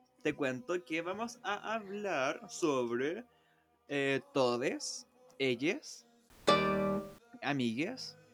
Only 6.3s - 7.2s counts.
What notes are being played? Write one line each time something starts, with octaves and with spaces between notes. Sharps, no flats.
D#2 G3 D5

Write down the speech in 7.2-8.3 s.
amigues,